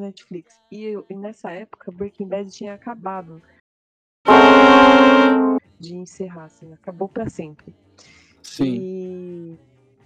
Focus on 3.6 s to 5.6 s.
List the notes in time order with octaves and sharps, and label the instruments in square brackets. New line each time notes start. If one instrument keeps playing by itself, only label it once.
[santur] G#3 A3 F#5 [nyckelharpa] C4 [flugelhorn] C#4 [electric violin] A#4 C5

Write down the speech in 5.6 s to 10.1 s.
de encerrar, assim, acabou para sempre. Sim. E,